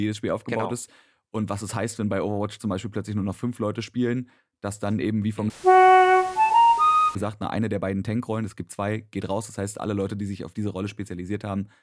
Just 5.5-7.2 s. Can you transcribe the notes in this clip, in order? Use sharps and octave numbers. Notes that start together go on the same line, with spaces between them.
F#4
A5
A#5
D#6